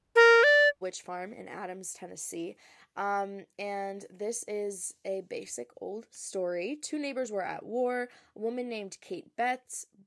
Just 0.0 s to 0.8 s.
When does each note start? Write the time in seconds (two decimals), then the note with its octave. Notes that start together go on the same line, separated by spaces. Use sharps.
0.16 A#4
0.44 D5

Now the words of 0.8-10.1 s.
Witch Farm in Adams, Tennessee. Um, and this is a basic old story. Two neighbors were at war. A woman named Kate Betts